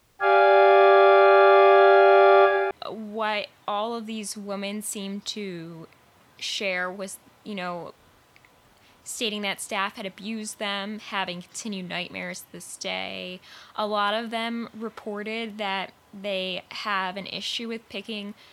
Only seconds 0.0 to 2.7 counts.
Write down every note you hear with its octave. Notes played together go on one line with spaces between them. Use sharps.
G4 D5 F5 G#5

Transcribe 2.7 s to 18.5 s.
what all of these women seem to share was, you know, stating that staff had abused them, having continued nightmares to this day. A lot of them reported that they have an issue with picking